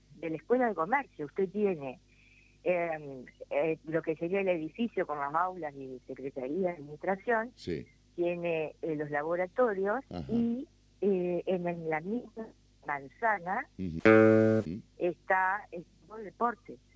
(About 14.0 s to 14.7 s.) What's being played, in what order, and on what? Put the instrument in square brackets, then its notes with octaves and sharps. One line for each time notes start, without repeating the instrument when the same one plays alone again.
[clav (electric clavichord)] A2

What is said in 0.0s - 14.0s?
de la escuela de comercio. Usted tiene em, eh, lo que sería el edificio con las aulas y secretaría de administración, tiene eh, los laboratorios y en, la misma manzana